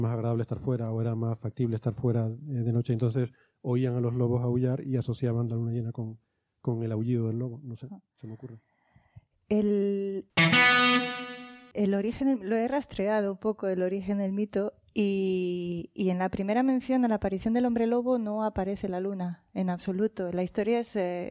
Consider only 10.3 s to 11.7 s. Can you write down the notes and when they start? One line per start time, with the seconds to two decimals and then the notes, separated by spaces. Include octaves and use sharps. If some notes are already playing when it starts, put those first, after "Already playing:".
10.38 E3
10.53 B3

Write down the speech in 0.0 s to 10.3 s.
más agradable estar fuera o era más factible estar fuera eh, de noche. Entonces oían a los lobos aullar y asociaban la luna llena con, con el aullido del lobo. No sé, se me ocurre. El,